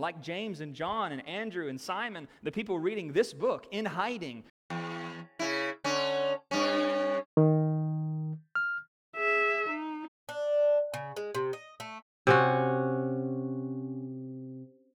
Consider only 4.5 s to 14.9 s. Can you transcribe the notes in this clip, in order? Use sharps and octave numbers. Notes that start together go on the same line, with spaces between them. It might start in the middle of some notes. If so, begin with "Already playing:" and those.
E2
C#3 E4
D3 C#4
G2 C#4
D#3
F6
G#4 E5
D#4
D4
C#3
G#3
C3
D#5
A3
C3 C#4 F#4